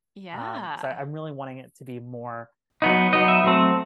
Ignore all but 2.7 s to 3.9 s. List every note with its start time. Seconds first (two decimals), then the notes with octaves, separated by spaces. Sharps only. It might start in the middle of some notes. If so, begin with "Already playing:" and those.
2.82 F#3 B3 D#4
3.13 F#3 B3 D#4 D#5
3.28 E5
3.44 F#3 A3 C4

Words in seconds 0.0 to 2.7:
Yeah. Um, so I'm really wanting it to be more